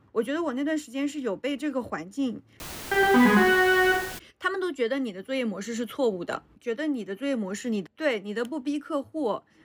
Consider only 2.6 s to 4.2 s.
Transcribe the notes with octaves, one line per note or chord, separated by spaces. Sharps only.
G4
G4
B3
G#3
F#4